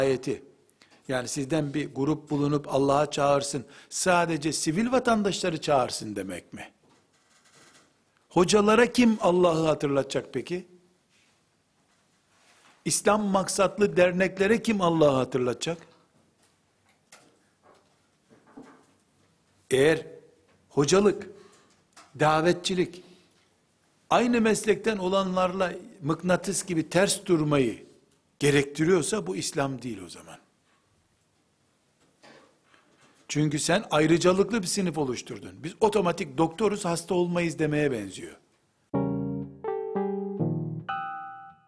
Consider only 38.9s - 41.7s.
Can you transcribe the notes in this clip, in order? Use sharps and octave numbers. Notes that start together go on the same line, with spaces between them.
E2 C#3 G3 C#4 A#4
G4 A4
G3 G4 G#4
A#2 D#3 F3
G5 D#6 E6 F#6